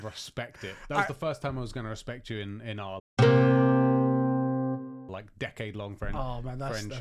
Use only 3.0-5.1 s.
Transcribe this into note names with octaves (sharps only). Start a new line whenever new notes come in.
C3 A#3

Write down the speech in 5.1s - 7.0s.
like decade long friend Oh man, that's, friendship.